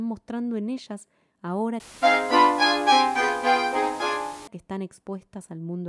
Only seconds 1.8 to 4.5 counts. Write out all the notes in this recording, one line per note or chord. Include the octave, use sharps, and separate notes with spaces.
C4 D#4 G#4 F5
B3 D4 F4 B5
D4 F4 G#4 G#5
C4 G4 G#5
B3 F4 G#4 G5
B3 F4 G#4 G5
C4 D#4 G#4
D4 F4 G#4 G#5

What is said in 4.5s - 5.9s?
que están expuestas al mundo